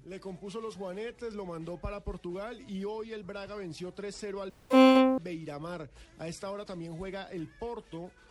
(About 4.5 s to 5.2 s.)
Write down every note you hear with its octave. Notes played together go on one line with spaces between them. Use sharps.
C4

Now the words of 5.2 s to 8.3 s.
Beiramar. A esta hora también juega el Porto